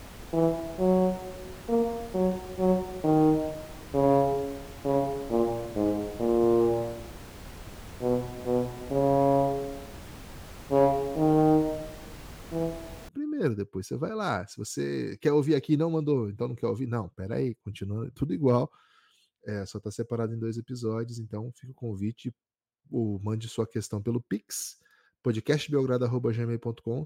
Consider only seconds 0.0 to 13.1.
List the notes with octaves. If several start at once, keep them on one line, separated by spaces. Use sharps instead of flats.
E3
F#3
A#3
F#3
F#3
D#3
C#3
C#3
A#2
G#2
A#2
B2
B2
C#3
C#3
D#3
E3